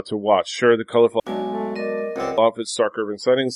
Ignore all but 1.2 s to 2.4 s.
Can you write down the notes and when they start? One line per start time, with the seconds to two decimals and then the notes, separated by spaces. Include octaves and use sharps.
1.27 B1 G#3 D4 G#5
1.50 A3
1.76 A#4 D5 D#5
2.16 C#2 G3 C4 F#5